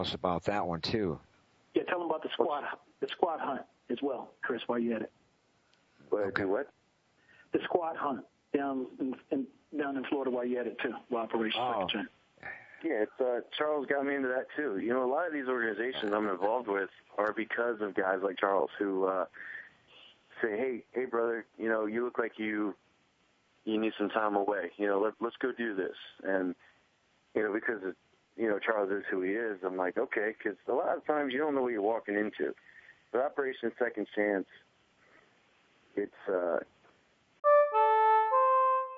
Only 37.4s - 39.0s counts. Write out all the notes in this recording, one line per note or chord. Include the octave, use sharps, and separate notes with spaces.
D5
A4
C5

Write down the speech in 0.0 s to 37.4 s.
us about that one too? Yeah, tell them about the SWAT, the SWAT hunt as well, Chris. While you at it, okay. what? the SWAT hunt down in, in down in Florida. While you at it too, well, Operation Oh. Second Chance. Yeah, it's, uh, Charles got me into that too. You know, a lot of these organizations I'm involved with are because of guys like Charles who uh, say, "Hey, hey, brother, you know, you look like you you need some time away. You know, let, let's go do this." And you know, because it, you know Charles is who he is, I'm like, okay, because a lot of times you don't know what you're walking into. But Operation Second Chance, it's uh,